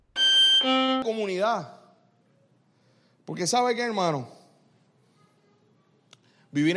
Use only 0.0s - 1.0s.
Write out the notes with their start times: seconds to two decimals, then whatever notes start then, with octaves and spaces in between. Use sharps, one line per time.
0.17 G6
0.64 C4